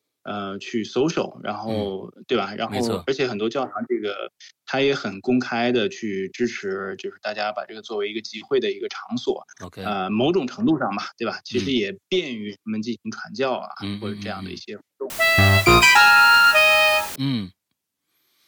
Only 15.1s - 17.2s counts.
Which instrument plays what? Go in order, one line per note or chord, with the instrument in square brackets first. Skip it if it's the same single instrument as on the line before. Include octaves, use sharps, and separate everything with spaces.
[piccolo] E5
[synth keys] G2
[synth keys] A#1 F4 D7 [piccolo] D#6
[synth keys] B5 G6 D#7 [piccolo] D7
[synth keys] G#5 A#5 E6 [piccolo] F6
[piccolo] D#5